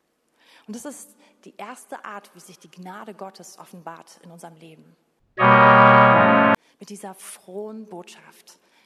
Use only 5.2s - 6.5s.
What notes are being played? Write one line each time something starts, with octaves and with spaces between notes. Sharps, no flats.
B2 G3 A#3 C#5 D#5
G#2 F3 A3 C#4